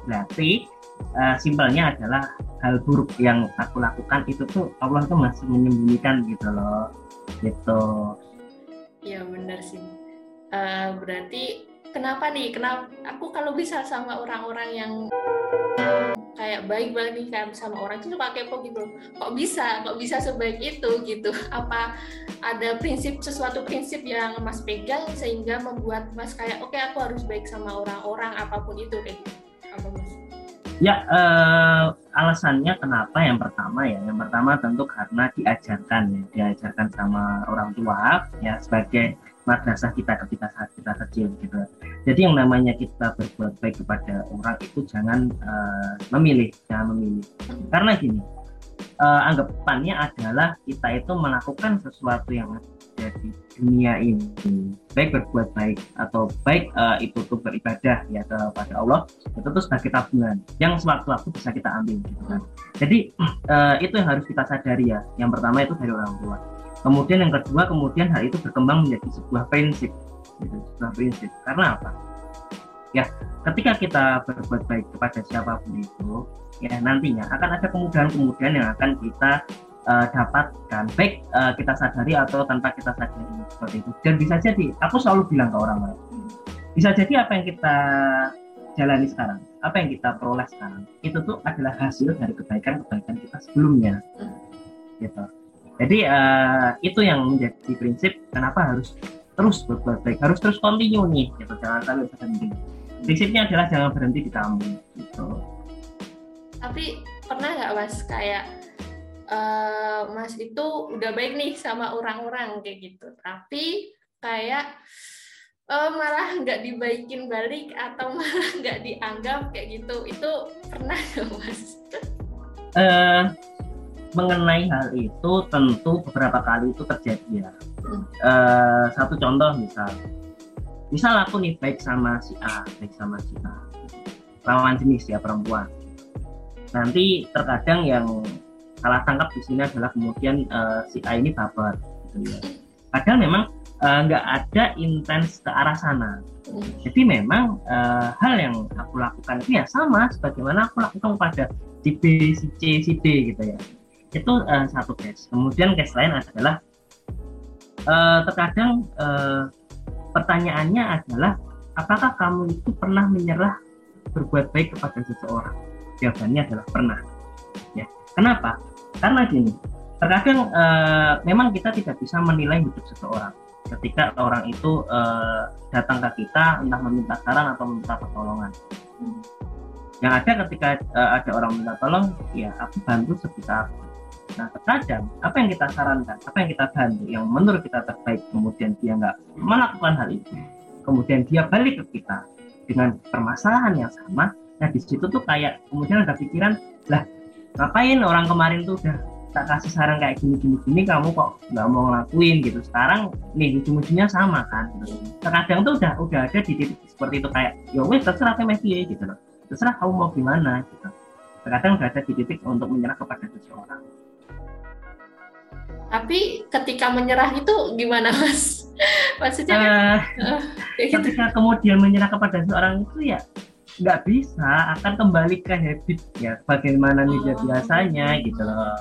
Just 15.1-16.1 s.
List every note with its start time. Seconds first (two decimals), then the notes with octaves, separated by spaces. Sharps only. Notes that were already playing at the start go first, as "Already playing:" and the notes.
Already playing: B4 G5
15.27 A#4
15.53 B4
15.78 A#2 G3 B3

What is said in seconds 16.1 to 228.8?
kayak baik banget nih kayak sama orang itu suka kepo gitu. Kok bisa? Kok bisa sebaik itu gitu? Apa ada prinsip sesuatu prinsip yang mas pegang sehingga membuat mas kayak oke okay, aku harus baik sama orang-orang apa pun itu kayak gitu. Apa mas? Ya, uh, alasannya kenapa? Yang pertama ya, yang pertama tentu karena diajarkan ya, diajarkan sama orang tua ya sebagai madrasah kita ketika saat kita kecil gitu. Jadi yang namanya kita berbuat baik kepada orang itu jangan uh, memilih, jangan memilih. Karena gini, uh, anggapannya adalah kita itu melakukan sesuatu yang ada di dunia ini. Baik berbuat baik atau baik uh, itu tuh beribadah ya kepada Allah itu tuh sebagai tabungan. Yang sewaktu-waktu bisa kita ambil gitu kan. Jadi uh, itu yang harus kita sadari ya. Yang pertama itu dari orang tua kemudian yang kedua kemudian hal itu berkembang menjadi sebuah prinsip. Gitu, sebuah prinsip. Karena apa? Ya ketika kita berbuat baik kepada siapa pun itu ya nantinya akan ada kemudahan-kemudahan yang akan kita uh, dapatkan. Baik uh, kita sadari atau tanpa kita sadari seperti itu. Dan bisa jadi aku selalu bilang ke orang lain bisa jadi apa yang kita jalani sekarang apa yang kita peroleh sekarang itu tuh adalah hasil dari kebaikan-kebaikan kita sebelumnya. Gitu jadi uh, itu yang menjadi prinsip kenapa harus terus berbuat baik harus terus continue nih gitu. Jangan sampai berhenti. Prinsipnya adalah jangan berhenti di kamu gitu. Tapi pernah nggak mas kayak uh, mas itu udah baik nih sama orang-orang kayak gitu. Tapi kayak uh, malah nggak dibaikin balik atau malah nggak dianggap kayak gitu. Itu pernah nggak mas? Uh, mengenai hal itu tentu beberapa kali itu terjadi ya. Hmm. Uh, satu contoh misal, misal aku nih baik sama si A, baik sama si A, lawan jenis ya perempuan. Nanti terkadang yang salah tangkap di sini adalah kemudian uh, si A ini baper gitu ya. Padahal memang eh, nggak uh, ada intens ke arah sana. Jadi memang uh, hal yang aku lakukan itu ya sama sebagaimana aku lakukan pada si B, si C, si D gitu ya. Itu uh, satu case. Kemudian case lain adalah uh, terkadang uh, pertanyaannya adalah apakah kamu itu pernah menyerah berbuat baik kepada seseorang? Jawabannya adalah pernah. Ya, Kenapa? Karena gini, terkadang uh, memang kita tidak bisa menilai hidup seseorang. Ketika orang itu uh, datang ke kita, entah meminta saran atau meminta pertolongan. Hmm. Yang ada ketika uh, ada orang minta tolong, ya aku bantu sebisa aku. Nah, terkadang apa yang kita sarankan, apa yang kita bantu, yang menurut kita terbaik, kemudian dia nggak melakukan hal itu, kemudian dia balik ke kita dengan permasalahan yang sama, nah di situ tuh kayak kemudian ada pikiran, lah ngapain orang kemarin tuh udah tak kasih saran kayak gini gini gini kamu kok nggak mau ngelakuin gitu. Sekarang nih ujung-ujungnya sama kan. Terkadang tuh udah udah ada di titik seperti itu kayak ya wes terserah kayak gitu loh. Terserah kamu mau gimana gitu. Terkadang udah ada di titik untuk menyerah kepada seseorang tapi ketika menyerah itu gimana mas? Maksudnya uh, uh, ketika kemudian menyerah kepada seseorang itu ya nggak bisa akan kembali ke habit ya bagaimana nih dia biasanya gitu loh.